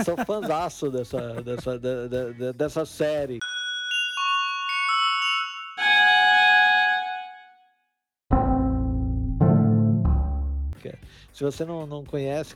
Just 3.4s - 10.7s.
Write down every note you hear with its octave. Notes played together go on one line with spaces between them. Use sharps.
F#6
F7
C#6
C#7
E6
F7
F#5 G#5
E1 A1 C4
A2 D3 F3 A3
C#2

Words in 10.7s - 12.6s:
cara. Se você não, não conhece,